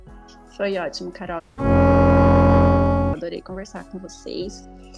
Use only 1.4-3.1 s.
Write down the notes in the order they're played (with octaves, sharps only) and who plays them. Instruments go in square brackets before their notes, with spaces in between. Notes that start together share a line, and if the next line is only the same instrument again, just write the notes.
[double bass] F1 C#4